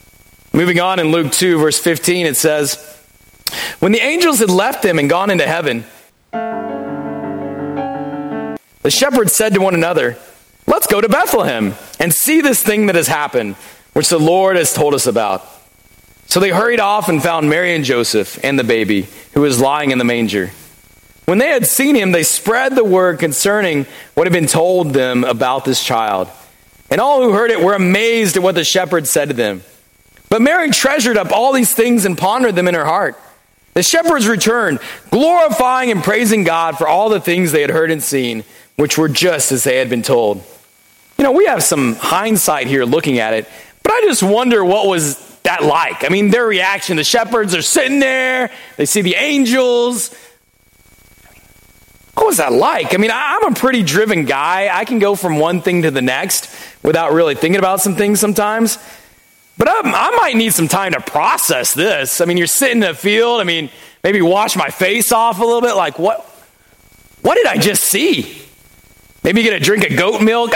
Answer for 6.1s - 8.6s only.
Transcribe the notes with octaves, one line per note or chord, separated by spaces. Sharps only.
A3 F5
G2
C#4
D3
A3
G2
C#4
D3
C#4 G5
D3
D3
A3